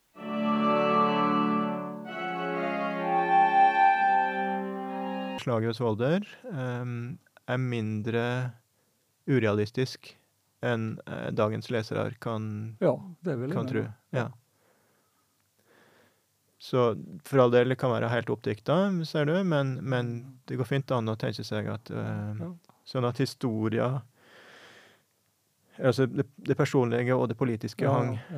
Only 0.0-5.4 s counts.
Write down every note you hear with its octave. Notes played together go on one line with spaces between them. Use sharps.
D3 F#3 A3 D4 D5 E5
F3 G#3 C#4 E5 F#5
D#5 F5
G5 A5
G3 C4
G#5 A#5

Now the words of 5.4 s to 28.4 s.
slaget ved Svolder, ehm, er mindre urealistisk enn eh, dagens lesere kan, ja, kan tro? Ja. Så for all del, det kan være helt oppdikta, ser du, men, men det går fint an å tenke seg at Ja. Sånn at historia Altså det, det personlige og det politiske hang,